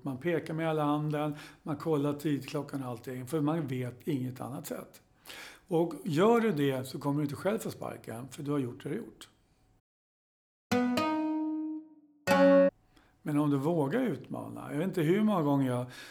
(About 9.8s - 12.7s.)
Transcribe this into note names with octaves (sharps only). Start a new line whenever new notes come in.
B3
D#4
F#3 C#4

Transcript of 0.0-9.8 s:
Man pekar med alla handen, man kollar tidklockan och allting. För man vet inget annat sätt. Och gör du det så kommer du inte själv få sparken, för du har gjort det du har gjort.